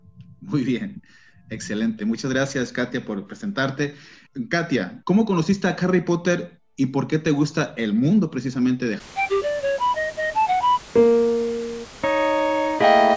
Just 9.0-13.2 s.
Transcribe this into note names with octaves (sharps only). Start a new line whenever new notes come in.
G5
G4
D5
C#5
B5
D#5
D#5
A5
F#5
B5
A#3
D#4 C#5
A3 A#3 E4 G#4 D#5 F5 G5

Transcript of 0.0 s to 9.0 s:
Muy bien. Excelente. Muchas gracias, Katia, por presentarte. Katia, ¿cómo conociste a Harry Potter y por qué te gusta el mundo precisamente de